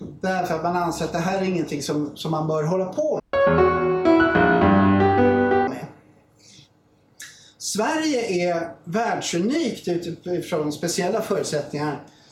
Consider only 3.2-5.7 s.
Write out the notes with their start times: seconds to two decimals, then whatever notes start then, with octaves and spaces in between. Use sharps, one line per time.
3.33 C#5
3.47 E2
3.58 F#4
4.05 E4
4.20 F#6
4.35 A#1
4.61 G2
5.00 G4
5.18 B3
5.51 G4